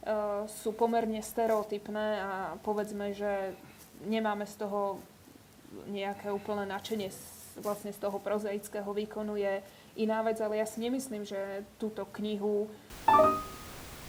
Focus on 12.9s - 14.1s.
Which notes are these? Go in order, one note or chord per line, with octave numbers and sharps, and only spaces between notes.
A5
D6
D#5
D#6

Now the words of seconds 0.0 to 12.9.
sú pomerne stereotypné a povedzme, že nemáme z toho nejaké úplné nadšenie vlastne z toho prozaického výkonu je iná vec, ale ja si nemyslím, že túto knihu